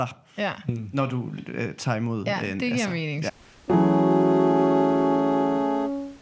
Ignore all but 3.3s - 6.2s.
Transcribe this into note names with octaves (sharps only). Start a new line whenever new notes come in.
E3 F#3 A3 C#4 F#4 G#4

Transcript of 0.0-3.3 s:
dig, Ja, når du øh, tager imod ja øh, det giver altså, mening så.